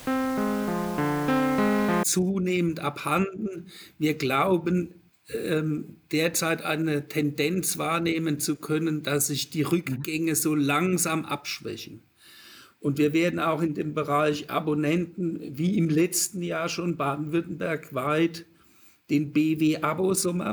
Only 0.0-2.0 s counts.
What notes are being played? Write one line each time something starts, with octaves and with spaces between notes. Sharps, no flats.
C4
G#3
F3
D3
C4
G#3
F3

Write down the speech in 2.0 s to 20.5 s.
zunehmend abhanden. Wir glauben ähm, derzeit eine Tendenz wahrnehmen zu können, dass sich die Rückgänge so langsam abschwächen. Und wir werden auch in dem Bereich Abonnenten, wie im letzten Jahr schon baden-württemberg weit, den BW-Abo-Sommer